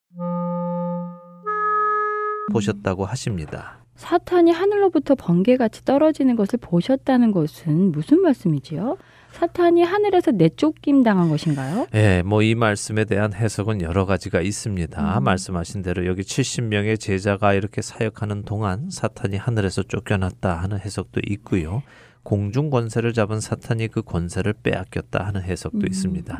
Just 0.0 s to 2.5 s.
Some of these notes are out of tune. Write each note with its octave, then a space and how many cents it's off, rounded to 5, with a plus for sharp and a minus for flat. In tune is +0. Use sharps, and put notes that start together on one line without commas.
F3 +0
G#4 +25